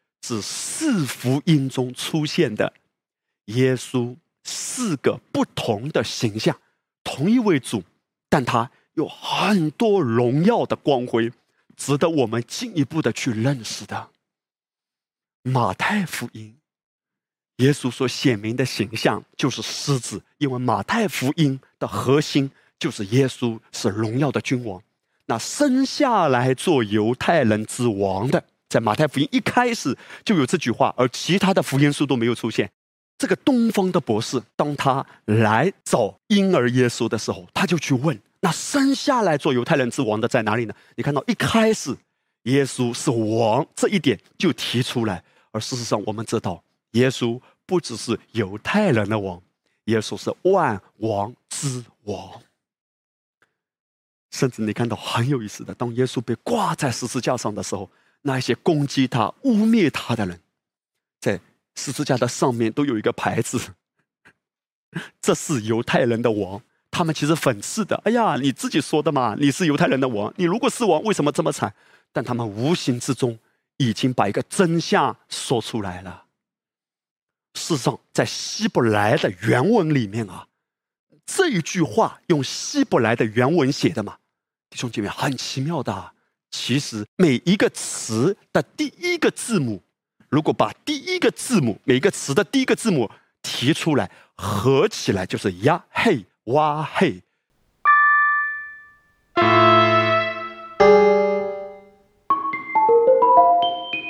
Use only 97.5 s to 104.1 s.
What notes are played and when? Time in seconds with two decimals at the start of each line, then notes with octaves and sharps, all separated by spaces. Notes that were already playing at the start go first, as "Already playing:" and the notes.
97.85 D6 A6
99.37 A2 F4 E5
100.80 G3 G#4
102.30 C#6
102.53 C7
102.75 A5
102.89 A#4
103.07 C5
103.22 B5
103.37 F5
103.62 G7
103.93 D#7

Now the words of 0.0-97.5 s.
指四福音中出现的耶稣四个不同的形象，同一位主，但他有很多荣耀的光辉。值得我们进一步的去认识的。马太福音，耶稣所显明的形象就是狮子，因为马太福音的核心就是耶稣是荣耀的君王。那生下来做犹太人之王的，在马太福音一开始就有这句话，而其他的福音书都没有出现。这个东方的博士，当他来找婴儿耶稣的时候，他就去问。那生下来做犹太人之王的在哪里呢？你看到一开始，耶稣是王这一点就提出来，而事实上我们知道，耶稣不只是犹太人的王，耶稣是万王之王。甚至你看到很有意思的，当耶稣被挂在十字架上的时候，那些攻击他、污蔑他的人，在十字架的上面都有一个牌子，这是犹太人的王。他们其实讽刺的，哎呀，你自己说的嘛，你是犹太人的王，你如果是王，为什么这么惨？但他们无形之中已经把一个真相说出来了。事实上，在希伯来的原文里面啊，这一句话用希伯来的原文写的嘛，弟兄姐妹，很奇妙的。其实每一个词的第一个字母，如果把第一个字母每一个词的第一个字母提出来，合起来就是呀嘿。哇嘿，